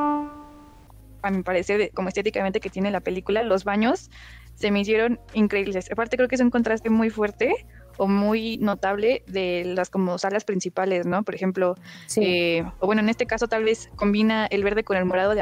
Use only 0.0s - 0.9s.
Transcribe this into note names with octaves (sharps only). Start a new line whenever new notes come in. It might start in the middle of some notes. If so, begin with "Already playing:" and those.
Already playing: D4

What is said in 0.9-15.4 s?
a mi parecer, como estéticamente que tiene la película. Los baños se me hicieron increíbles. Aparte, creo que es un contraste muy fuerte o muy notable de las como salas principales, ¿no? Por ejemplo, sí. eh, o bueno, en este caso tal vez combina el verde con el morado de